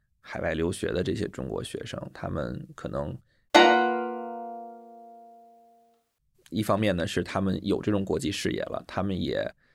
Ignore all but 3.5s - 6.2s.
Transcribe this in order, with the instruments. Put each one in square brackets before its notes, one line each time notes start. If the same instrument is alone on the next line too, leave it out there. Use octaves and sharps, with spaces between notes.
[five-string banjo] A#3 F4 B4 F#5 A#5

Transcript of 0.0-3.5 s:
海外留学的这些中国学生，他们可能